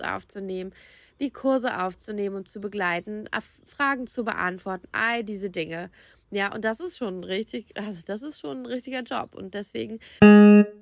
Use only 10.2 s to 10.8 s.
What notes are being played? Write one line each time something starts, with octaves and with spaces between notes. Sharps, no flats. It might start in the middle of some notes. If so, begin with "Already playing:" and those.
G#3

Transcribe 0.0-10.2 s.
aufzunehmen, die Kurse aufzunehmen und zu begleiten, Fragen zu beantworten, all diese Dinge. Ja, und das ist schon richtig, also das ist schon ein richtiger Job. Und deswegen,